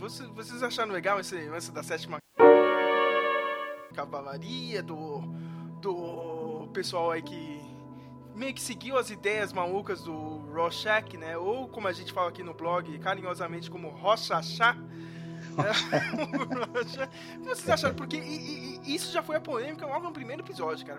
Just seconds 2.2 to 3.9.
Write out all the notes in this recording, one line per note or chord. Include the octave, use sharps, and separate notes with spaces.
D4 F#4 A#4 C#5 D5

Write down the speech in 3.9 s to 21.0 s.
cavalaria, do, do pessoal aí que meio que seguiu as ideias malucas do Rorschach, né? Ou como a gente fala aqui no blog, carinhosamente como Rochachá. O que vocês acharam? Porque i- i- isso já foi a polêmica logo no primeiro episódio, cara.